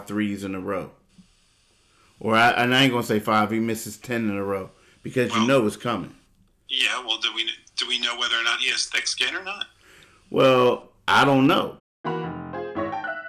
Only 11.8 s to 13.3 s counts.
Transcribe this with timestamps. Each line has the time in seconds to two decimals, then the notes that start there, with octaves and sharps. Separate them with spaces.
12.04 E3 A#3 F#4 B5 F7
12.23 F1
12.53 F4 G#4 C5
12.75 G#1 G#2 E4 C#5 C#6 A#6
12.92 G5 A5
13.04 E5 F#6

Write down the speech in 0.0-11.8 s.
threes in a row? Or I, and I ain't gonna say five. He misses ten in a row because well, you know it's coming. Yeah. Well, do we do we know whether or not he has thick skin or not? Well, I don't know.